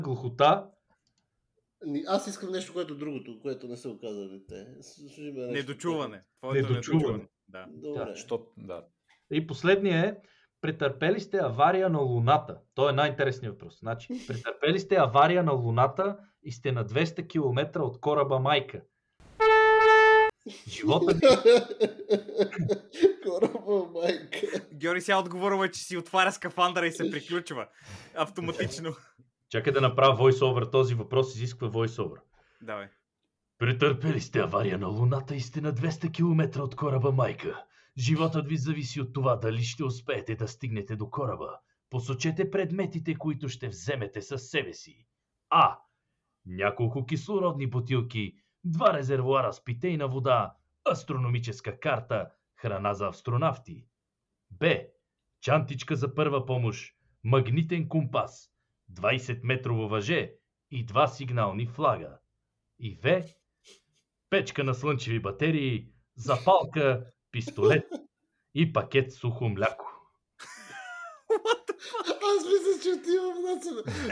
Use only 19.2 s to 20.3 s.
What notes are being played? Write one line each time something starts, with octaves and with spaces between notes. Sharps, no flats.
A4
A4